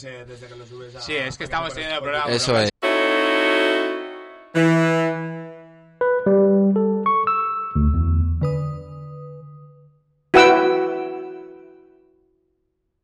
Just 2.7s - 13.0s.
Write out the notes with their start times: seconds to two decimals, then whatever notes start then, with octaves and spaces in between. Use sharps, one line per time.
2.83 C4 D#4 E4 F#4 A4 C#5
4.55 E3
6.01 B4
6.26 G3
6.76 A4
7.06 C#6
7.27 E6
7.76 D2
7.94 E2
8.41 D3 B4 D#6
10.34 E4 F#4 B4 F#5 G5 E6